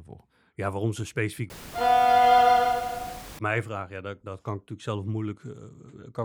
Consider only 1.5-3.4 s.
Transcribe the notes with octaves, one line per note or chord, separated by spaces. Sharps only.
B3 F5